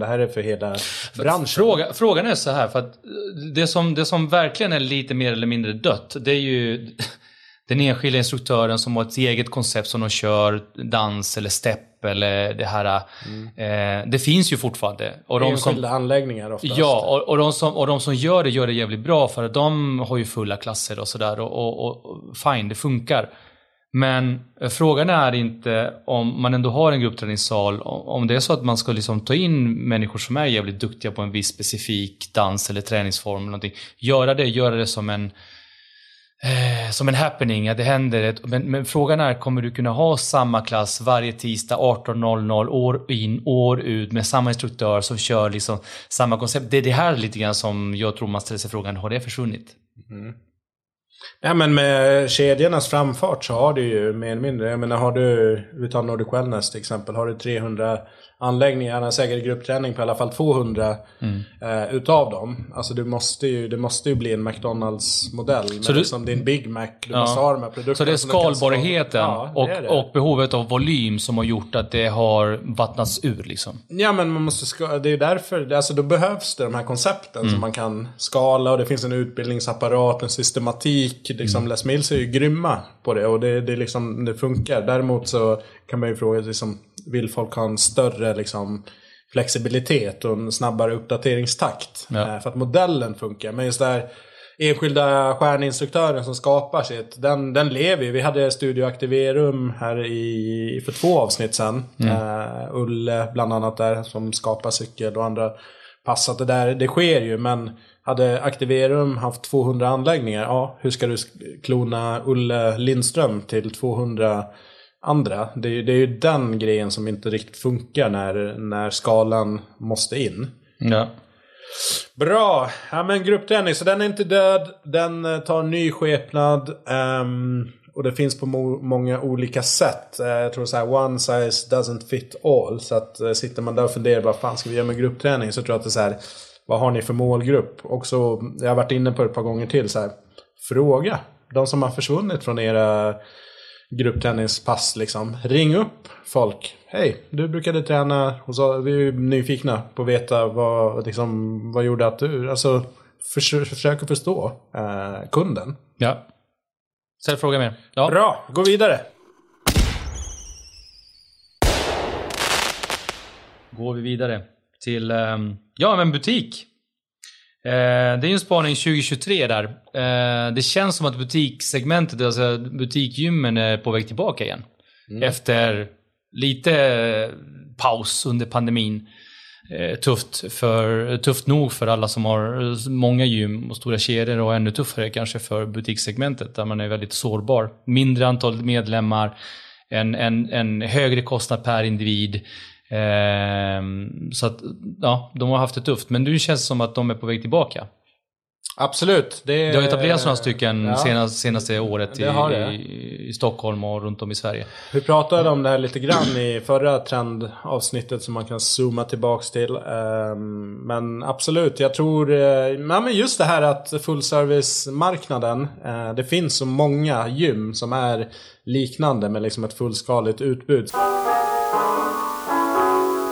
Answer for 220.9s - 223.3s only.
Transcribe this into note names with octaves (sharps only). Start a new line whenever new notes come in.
B3 G4 D5
A#3 G#4 G#5 A#5
G#3 A3 D4 B4
B3 D4 C#6
A3 C#4 E4
E4 F#4 G#4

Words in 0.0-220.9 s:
Det här är för hela branschen. Fråga, frågan är så här, för att det som, det som verkligen är lite mer eller mindre dött, det är ju den enskilda instruktören som har ett eget koncept som de kör, dans eller step eller det här. Eh, det finns ju fortfarande. Och de som, Enskilda anläggningar oftast. Ja, och, och, de som, och de som gör det gör det jävligt bra för att de har ju fulla klasser och sådär och, och och fine, det funkar. Men eh, frågan är inte om man ändå har en gruppträningssal, om det är så att man ska liksom ta in människor som är jävligt duktiga på en viss specifik dans eller träningsform eller någonting. Göra det, göra det som en eh, som en happening, att det händer. Men, men frågan är, kommer du kunna ha samma klass varje tisdag 18.00 år in, år ut med samma instruktör som kör liksom samma koncept? Det är det här lite grann som jag tror man ställer sig frågan, har det försvunnit? Mm. Ja men med kedjornas framfart så har du ju mer eller mindre. Jag menar har du, vi tar Nordic Wellness till exempel. Har du 300 anläggningar, han har säkert gruppträning på i alla fall 200 Mm. eh, utav dem. Alltså du måste ju, det måste ju bli en McDonalds-modell. Med Så du- liksom din Big Mac. Du Ja. måste ha de här produkterna. Så det är skalbarheten Ja, och, är och behovet av volym som har gjort att det har vattnats ur liksom. Ja men man måste ska, det är därför, alltså då behövs det de här koncepten Mm. som man kan skala och det finns en utbildningsapparat, en systematik. Liksom Mm. Les Mills är ju grymma på det och det, det, liksom, det funkar. Däremot så kan man ju fråga liksom, vill folk ha en större liksom, flexibilitet och en snabbare uppdateringstakt? Ja. Eh, För att modellen funkar. Men just där enskilda stjärninstruktören som skapar sitt, den, den lever ju. Vi hade Studio Activerum här i, för två avsnitt sedan. Eh, Ulle bland annat där som skapar cykel och andra pass. Att det där, det sker ju men hade Activerum haft 200 anläggningar, ja hur ska du klona Ulle Lindström till 200 andra? Det, är det är ju den grejen som inte riktigt funkar när, när skalan måste in. Ja. Bra! Ja men gruppträning, så den är inte död. Den eh, tar ny skepnad. ehm, och det finns på mo- många olika sätt. Eh, jag tror så här, one size doesn't fit all. Så att eh, sitter man där och funderar vad fan ska vi göra med gruppträning? Så tror jag att det är så här, vad har ni för målgrupp? Och så, jag har varit inne på det ett par gånger till. Så här, fråga de som har försvunnit från era gruppträningspass liksom. Ring upp folk. Hej, du brukade träna hos oss. Vi är nyfikna på att veta vad, liksom, vad gjorde att du... Alltså, försök, försök att förstå eh, kunden. ja. Ställ fråga mer. Ja. Bra, gå vidare. går vi vidare till, ehm, ja men butik. Eh, det är en spaning 2023 där. Eh, det känns som att butikssegmentet, alltså butikgymmen är på väg tillbaka igen. Efter lite paus under pandemin. Eh, tufft, för, tufft nog för alla som har många gym och stora kedjor och ännu tuffare kanske för butikssegmentet där man är väldigt sårbar. Mindre antal medlemmar, en, en, en högre kostnad per individ. Eh, så att, ja, de har haft det tufft. Men nu känns det som att de är på väg tillbaka. Absolut. Det, det har etablerats några stycken ja, senaste, senaste året i, i, i, Stockholm och runt om i Sverige. Vi pratade om det här lite grann i förra trendavsnittet som man kan zooma tillbaks till. Ehm, men absolut, jag tror... Eh, ja, men just det här att fullservice-marknaden. Eh, det finns så många gym som är liknande med liksom ett fullskaligt utbud.